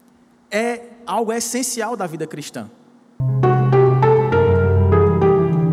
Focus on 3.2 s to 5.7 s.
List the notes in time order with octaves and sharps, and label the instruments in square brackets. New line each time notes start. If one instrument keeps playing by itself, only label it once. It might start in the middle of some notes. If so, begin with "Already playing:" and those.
Already playing: [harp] C3
G#3
[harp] G#3 [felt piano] F#4
[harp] G#3
[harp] G#3 [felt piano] G4
[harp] C3
[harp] G#3 [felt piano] A4
[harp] G#3
[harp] F#2 [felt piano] A#4
[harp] F#2
G3
G3
[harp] E3 [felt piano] G#4
[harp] G3
[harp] G3 [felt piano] G4
[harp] E3
D3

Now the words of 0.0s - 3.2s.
é algo essencial da vida cristã.